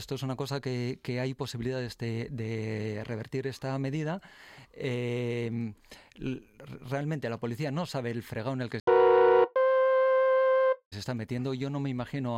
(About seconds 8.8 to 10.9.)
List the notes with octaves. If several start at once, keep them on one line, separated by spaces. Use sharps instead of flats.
F#4 A#4 B4
C5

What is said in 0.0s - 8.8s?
esto es una cosa que, que hay posibilidades de, de revertir esta medida. Realmente la policía no sabe el fregado en el que